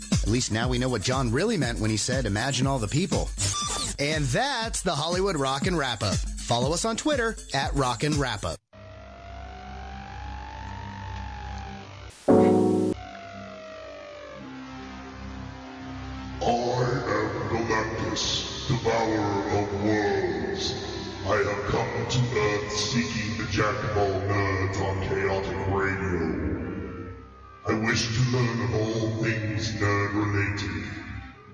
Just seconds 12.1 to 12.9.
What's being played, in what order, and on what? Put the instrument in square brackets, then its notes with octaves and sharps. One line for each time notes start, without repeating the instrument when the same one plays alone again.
[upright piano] G#2 F#3 B3 A4 C#5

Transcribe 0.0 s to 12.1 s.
At least now we know what John really meant when he said, imagine all the people. And that's the Hollywood Rockin' Wrap Up. Follow us on Twitter at Rockin' Wrap Up.